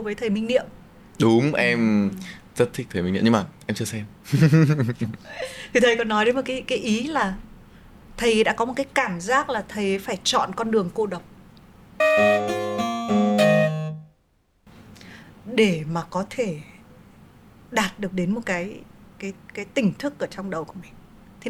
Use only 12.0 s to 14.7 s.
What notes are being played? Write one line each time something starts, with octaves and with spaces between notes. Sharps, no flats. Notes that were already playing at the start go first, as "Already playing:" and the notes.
Already playing: D4 D#5
G#2
F4
A#3
G#2
D#3 D#5